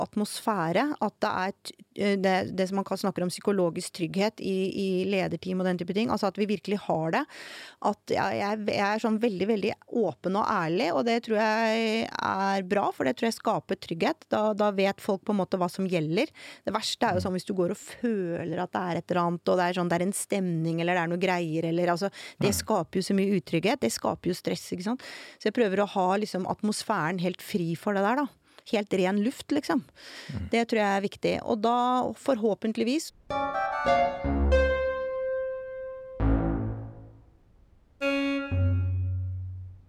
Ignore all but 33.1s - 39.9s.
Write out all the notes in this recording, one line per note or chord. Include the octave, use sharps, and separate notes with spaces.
C#4 D5
E5 G5
D5 F#5 A5
B3 C#5 F5
C#2
C5
A1
C#4
F#2 C4